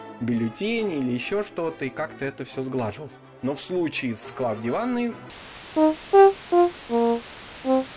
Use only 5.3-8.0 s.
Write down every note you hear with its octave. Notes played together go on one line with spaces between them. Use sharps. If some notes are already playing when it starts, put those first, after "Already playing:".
D#4
G4
F4
A#3
C4